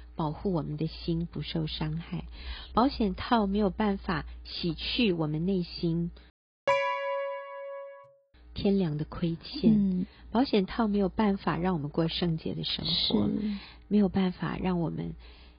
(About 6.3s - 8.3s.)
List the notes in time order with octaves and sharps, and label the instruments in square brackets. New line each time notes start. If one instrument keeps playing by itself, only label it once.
[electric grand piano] C#5 B5 D7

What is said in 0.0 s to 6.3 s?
保护我们的心不受伤害，保险套没有办法洗去我们内心